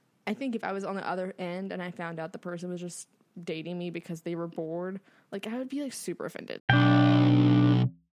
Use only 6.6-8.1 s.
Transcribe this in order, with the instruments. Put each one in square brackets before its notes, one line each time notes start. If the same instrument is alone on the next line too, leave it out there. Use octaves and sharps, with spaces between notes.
[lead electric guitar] B1 [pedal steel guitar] D4 G5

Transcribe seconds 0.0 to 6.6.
I think if I was on the other end and I found out the person was just dating me because they were bored, like I would be like super offended.